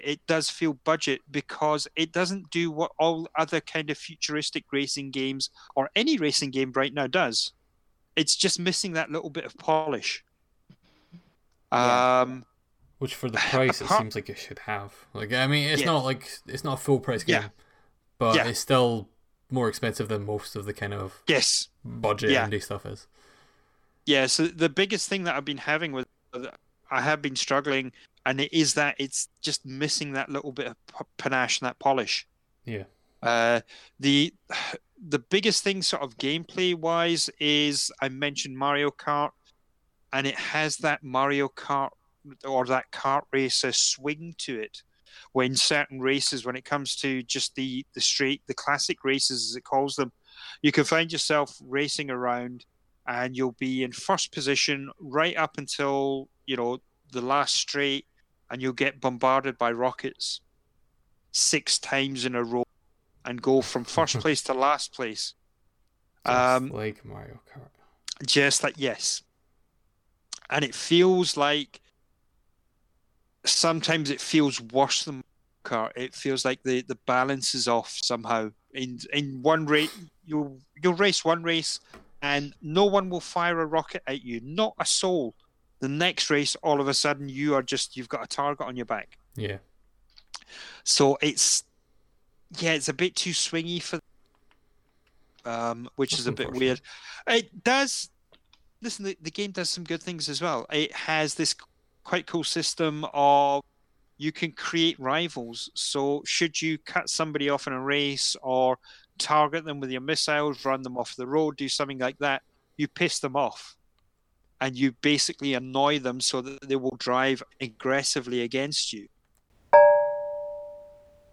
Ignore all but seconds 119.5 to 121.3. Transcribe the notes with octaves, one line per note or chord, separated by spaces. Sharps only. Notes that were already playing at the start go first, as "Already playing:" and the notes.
D5 G#5 A#5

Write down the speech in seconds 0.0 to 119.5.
It does feel budget because it doesn't do what all other kind of futuristic racing games or any racing game right now does. It's just missing that little bit of polish. Yeah. Um, Which for the price, it seems like it should have. Like, I mean, it's Yeah. not like it's not a full price game, Yeah. but it's still more expensive than most of the kind of yes, budget Yeah. indie stuff is. Yeah, so the biggest thing that I've been having with I have been struggling, and it is that it's just missing that little bit of panache and that polish. Yeah. Uh, the the biggest thing, sort of gameplay wise, is I mentioned Mario Kart, and it has that Mario Kart or that kart racer swing to it. When certain races, when it comes to just the the straight, the classic races as it calls them, you can find yourself racing around and you'll be in first position right up until you know the last straight and you'll get bombarded by rockets six times in a row and go from first place to last place. Just Um, like Mario Kart. just like yes. And it feels like sometimes it feels worse than Mario Kart. It feels like the the balance is off somehow. In in one race, you'll you'll race one race, and no one will fire a rocket at you, not a soul. The next race, all of a sudden, you are just you've got a target on your back. Yeah. So it's yeah, it's a bit too swingy for um, which That's is a bit weird. It does listen. The, the game does some good things as well. It has this quite cool system of you can create rivals. So should you cut somebody off in a race or target them with your missiles, run them off the road, do something like that, you piss them off. And you basically annoy them so that they will drive aggressively against you.